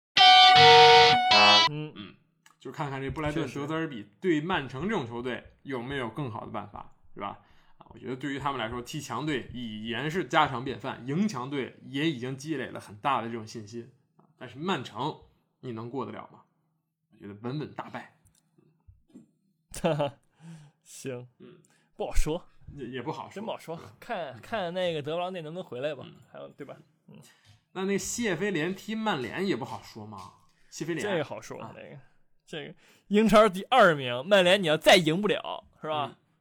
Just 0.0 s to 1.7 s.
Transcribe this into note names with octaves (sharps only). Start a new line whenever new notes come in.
G4 F#5
D3 B3 A#4
G#2 E4